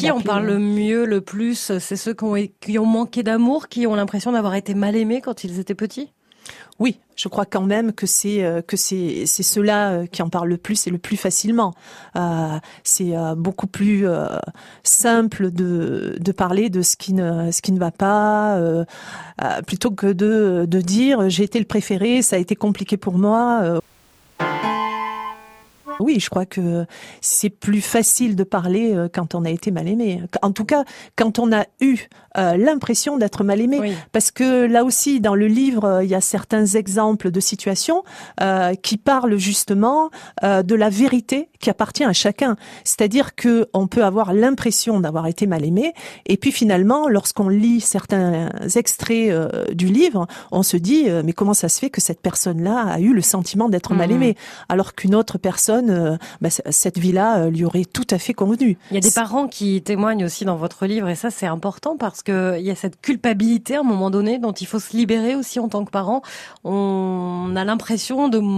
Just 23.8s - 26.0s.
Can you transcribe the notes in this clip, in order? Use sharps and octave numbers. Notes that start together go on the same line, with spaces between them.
D3 D#3 F3 A5 B5 C6
A3 G#5
D4 C#6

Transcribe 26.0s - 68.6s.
oui, je crois que c'est plus facile de parler quand on a été mal aimé. En tout cas, quand on a eu l'impression d'être mal aimé, parce que là aussi dans le livre il y a certains exemples de situations qui parle justement euh, de la vérité qui appartient à chacun. C'est-à-dire que on peut avoir l'impression d'avoir été mal aimé, et puis finalement, lorsqu'on lit certains extraits euh, du livre, on se dit euh, mais comment ça se fait que cette personne-là a eu le sentiment d'être mal mhm. aimé, alors qu'une autre personne, bah, cette vie-là lui aurait tout à fait convenu. Il y a des parents qui témoignent aussi dans votre livre, et ça c'est important parce que il y a cette culpabilité à un moment donné dont il faut se libérer aussi en tant que parent. On a l'impression de